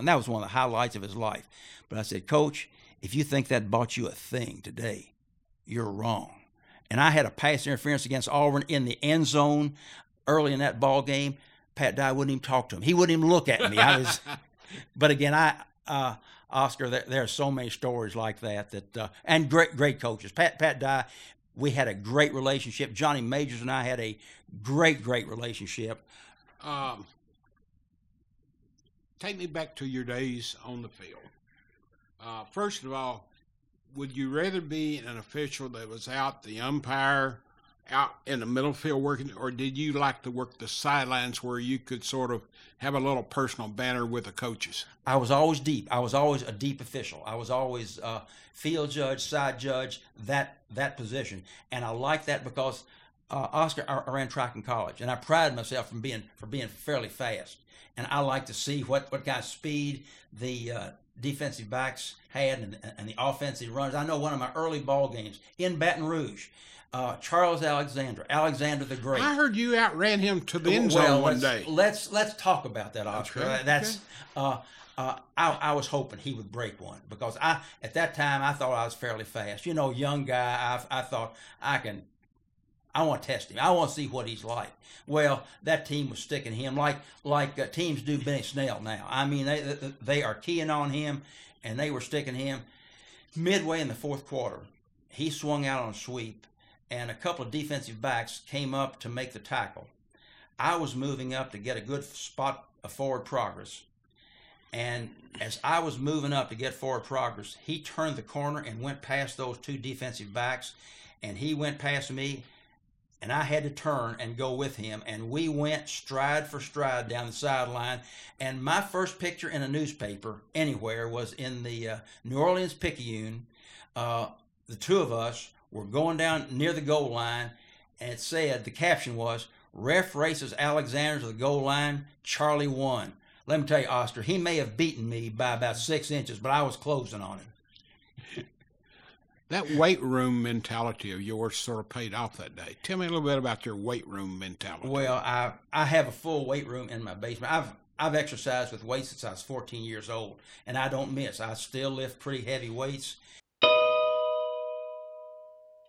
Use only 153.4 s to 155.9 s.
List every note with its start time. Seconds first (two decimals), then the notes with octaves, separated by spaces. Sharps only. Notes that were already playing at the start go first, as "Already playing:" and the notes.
153.63 B4 D#5